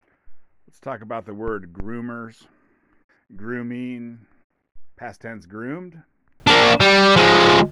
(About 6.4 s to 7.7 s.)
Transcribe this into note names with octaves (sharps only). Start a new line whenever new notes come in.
A#3 D4
G3
F3 G#3